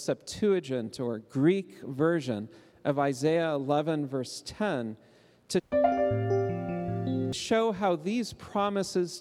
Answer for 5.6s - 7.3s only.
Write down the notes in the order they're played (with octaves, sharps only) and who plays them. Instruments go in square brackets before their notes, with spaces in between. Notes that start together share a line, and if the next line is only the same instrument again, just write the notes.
[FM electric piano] C4 [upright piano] D5
[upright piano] F5
[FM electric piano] G4
[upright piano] D5
[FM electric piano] A2
G4
F3
F3
A2
C4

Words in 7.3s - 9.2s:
show how these promises